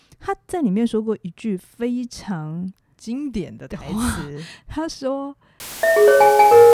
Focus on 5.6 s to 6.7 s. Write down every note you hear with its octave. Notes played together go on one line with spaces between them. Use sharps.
E5
G#4
C#5
G#5
G#5
A#4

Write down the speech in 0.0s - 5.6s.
他在里面说过一句非常经典的台词， 他说